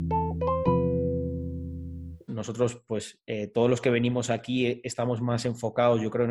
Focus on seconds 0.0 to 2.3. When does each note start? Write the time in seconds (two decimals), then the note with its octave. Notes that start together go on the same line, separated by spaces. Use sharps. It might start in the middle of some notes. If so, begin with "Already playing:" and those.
Already playing: E2 C3 E3
0.11 A4
0.41 B4
0.47 C5
0.65 E2 C3 F3 B4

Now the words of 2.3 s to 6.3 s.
Nosotros, pues eh, todos los que venimos aquí eh, estamos más enfocados, yo creo, en